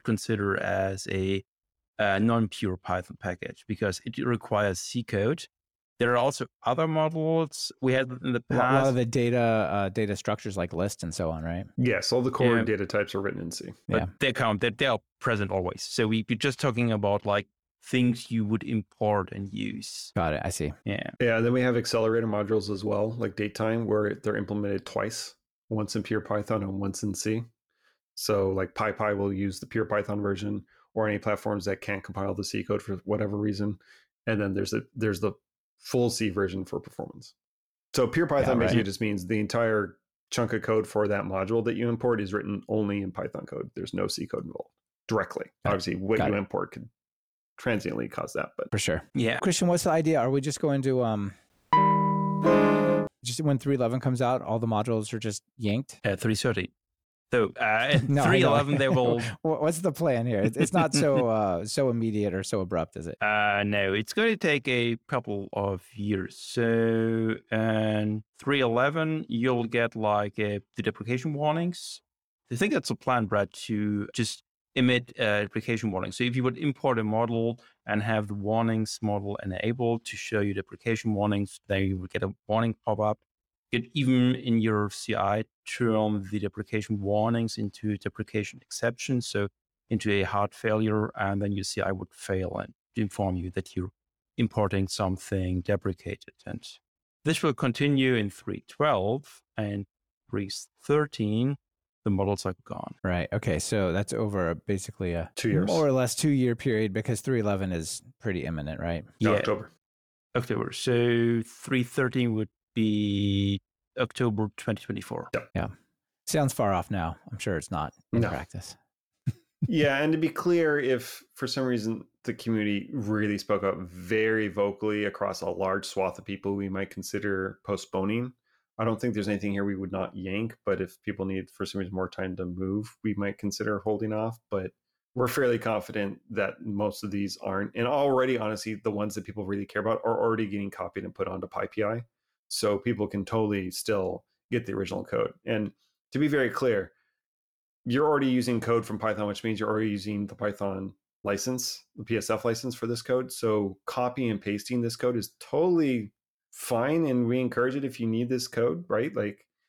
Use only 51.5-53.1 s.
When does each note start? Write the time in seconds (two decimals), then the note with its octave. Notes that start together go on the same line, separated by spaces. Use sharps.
51.73 D#3 G3 B5
52.44 G#3 D4 E4 C5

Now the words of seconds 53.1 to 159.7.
just when 311 comes out, all the modules are just yanked? At 330. So uh, No, 311, they will. What's the plan here? It's not so uh, so immediate or so abrupt, is it? Uh, no, it's going to take a couple of years. So, in 311, you'll get like uh, the deprecation warnings. I think that's a plan, Brett, to just emit uh, deprecation warnings. So, if you would import a model and have the warnings model enabled to show you deprecation warnings, then you would get a warning pop up. You could even in your CI turn the deprecation warnings into deprecation exceptions. So, into a hard failure, and then your CI would fail and inform you that you're importing something deprecated. And this will continue in 3.12 and 3.13. The models are gone. Right. Okay. So that's over a- basically a Two years. more or less two year period because 311 is pretty imminent, right? Yeah, October. October. So 3.13 would be October 2024. Yeah, Sounds far off now. I'm sure it's not in No. practice. yeah, and to be clear, if for some reason the community really spoke up very vocally across a large swath of people, we might consider postponing. I don't think there's anything here we would not yank, but if people need for some reason more time to move, we might consider holding off. But we're fairly confident that most of these aren't. And already, honestly, the ones that people really care about are already getting copied and put onto PyPI. So people can totally still get the original code. And to be very clear, you're already using code from Python, which means you're already using the Python license, the PSF license for this code. So copy and pasting this code is totally fine, and we encourage it if you need this code, right? Like